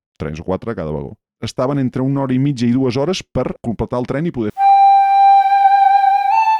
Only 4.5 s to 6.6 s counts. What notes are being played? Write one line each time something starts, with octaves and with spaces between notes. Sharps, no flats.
G5
A5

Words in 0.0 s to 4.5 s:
Tres o quatre a cada vagó. Estaven entre una hora i mitja i dues hores per completar el tren i poder